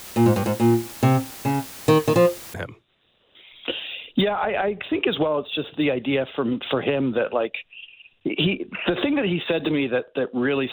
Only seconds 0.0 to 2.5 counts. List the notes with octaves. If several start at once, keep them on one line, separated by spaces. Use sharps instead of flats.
A#2
G#2
G2
G#2
A#2
C3
C#3
D#3
D#3
F3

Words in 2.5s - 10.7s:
him? Yeah, I, I think as well. It's just the idea from for him that like he the thing that he said to me that that really